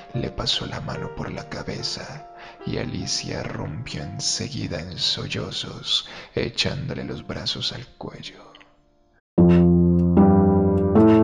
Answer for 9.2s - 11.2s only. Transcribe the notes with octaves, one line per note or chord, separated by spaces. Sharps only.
F2 F3
G2 G3
A2 A3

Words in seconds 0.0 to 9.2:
le pasó la mano por la cabeza y Alicia rompió enseguida en sollozos, echándole los brazos al cuello.